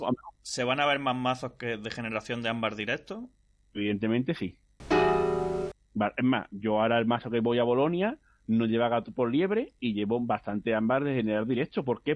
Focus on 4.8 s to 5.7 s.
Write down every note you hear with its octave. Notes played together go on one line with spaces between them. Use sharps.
E2 G3 F#4 G#4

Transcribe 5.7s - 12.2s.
Es más, yo ahora el mazo que voy a Bolonia no lleva gato por liebre y llevo bastante ámbar de generar directo. ¿Por qué?